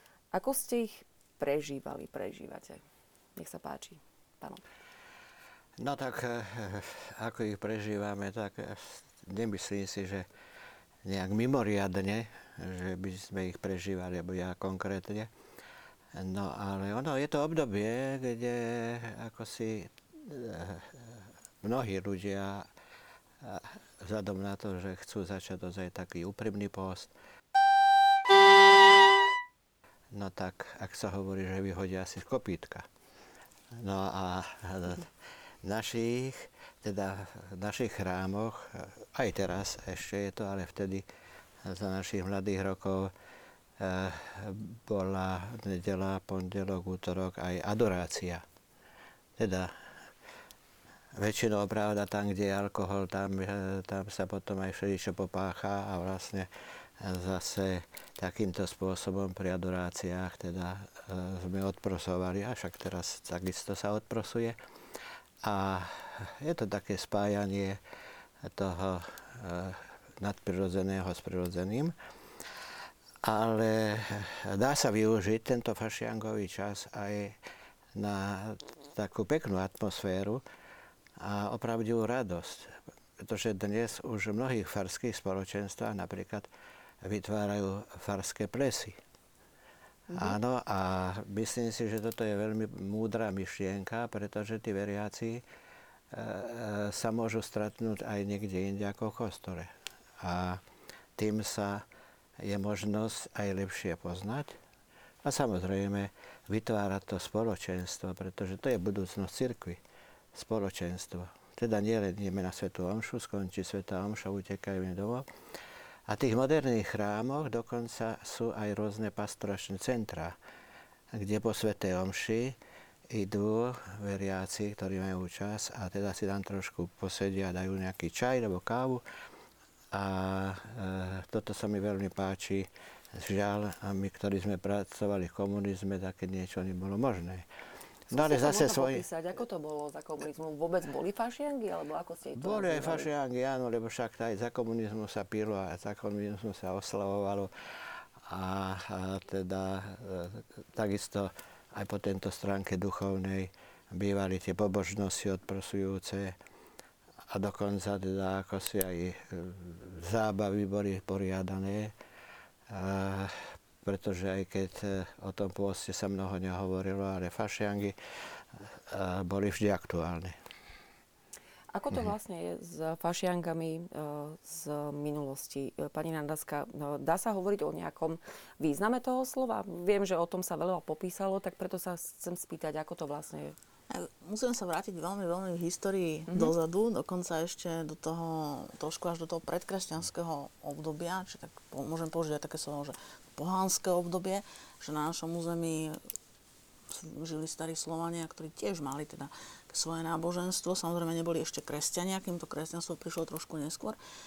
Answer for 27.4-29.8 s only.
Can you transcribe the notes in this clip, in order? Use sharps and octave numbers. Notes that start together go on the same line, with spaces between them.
G5
G4 B5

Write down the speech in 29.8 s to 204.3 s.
no tak, ak sa hovorí, že vyhodia si z kopítka. No a v našich, teda v našich chrámoch, aj teraz ešte je to, ale vtedy za našich mladých rokov eh, bola nedela, pondelok, útorok aj adorácia. Teda väčšinou pravda tam, kde je alkohol, tam, e, tam sa potom aj všeličo popácha a vlastne zase takýmto spôsobom pri adoráciách teda e, sme odprosovali, a však teraz takisto sa odprosuje. A je to také spájanie toho nadprirodzeného s prirodzeným. Ale dá sa využiť tento fašiangový čas aj na takú peknú atmosféru, a opravdivú radosť. Pretože dnes už v mnohých farských spoločenstvách napríklad vytvárajú farské plesy. Mm-hmm. Áno, a myslím si, že toto je veľmi múdra myšlienka, pretože tí veriaci e, e, sa môžu stretnúť aj niekde inde ako v kostole. A tým sa je možnosť aj lepšie poznať a samozrejme vytvárať to spoločenstvo, pretože to je budúcnosť cirkvi spoločenstvo. Teda nie len ideme na Svetú Omšu, skončí Svetá Omša, utekajme domov. A tých moderných chrámoch dokonca sú aj rôzne pastoračné centra, kde po Svetej Omši idú veriaci, ktorí majú čas a teda si tam trošku posedia, dajú nejaký čaj alebo kávu. A e, toto sa mi veľmi páči. Žiaľ, a my, ktorí sme pracovali v komunizme, také niečo nebolo možné. No ale zase svoj... Popísať, ako to bolo za komunizmu? Vôbec boli fašiangy, alebo ako ste to Boli aj fašiangy, áno, lebo však aj za komunizmu sa pilo a za komunizmu sa oslavovalo. A, a teda e, takisto aj po tento stránke duchovnej bývali tie pobožnosti odprosujúce a dokonca teda ako si aj e, zábavy boli poriadané. A pretože aj keď e, o tom pôste sa mnoho nehovorilo, ale fašiangy e, boli vždy aktuálne. Ako to vlastne je s fašiankami z minulosti? Pani Nandaska, no, dá sa hovoriť o nejakom význame toho slova? Viem, že o tom sa veľa popísalo, tak preto sa chcem spýtať, ako to vlastne je. Musíme sa vrátiť veľmi, veľmi v histórii mm-hmm. dozadu, dokonca ešte do toho, trošku až do toho predkresťanského obdobia, či tak môžem použiť také slovo, že pohánske obdobie, že na našom území žili starí Slovania, ktorí tiež mali teda svoje náboženstvo. Samozrejme neboli ešte kresťania, kým to kresťanstvo prišlo trošku neskôr.